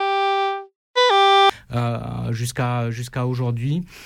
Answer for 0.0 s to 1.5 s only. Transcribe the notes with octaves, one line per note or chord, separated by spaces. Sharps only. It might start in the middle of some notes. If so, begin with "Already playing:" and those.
Already playing: G4
B4
G4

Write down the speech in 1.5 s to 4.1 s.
euh, jusqu'à jusqu'à aujourd'hui